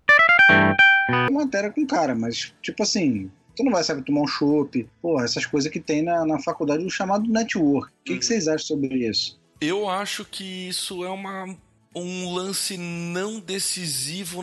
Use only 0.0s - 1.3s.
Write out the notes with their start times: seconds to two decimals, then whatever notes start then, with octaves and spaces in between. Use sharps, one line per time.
0.09 D5
0.19 E5
0.29 F5
0.39 G5
0.49 G2 E3 A3
0.79 G5
1.09 B2 B3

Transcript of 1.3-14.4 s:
a matéria com o cara, mas, tipo assim, tu não vai saber tomar um chopp, porra, essas coisas que tem na, na faculdade, o chamado network. O que, que uhum. vocês acham sobre isso? Eu acho que isso é uma, um lance não decisivo